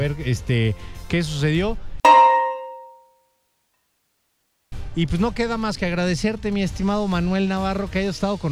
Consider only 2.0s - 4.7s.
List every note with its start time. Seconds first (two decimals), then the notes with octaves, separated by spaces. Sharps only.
2.05 C5 A#5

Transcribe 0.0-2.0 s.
ver este qué sucedió.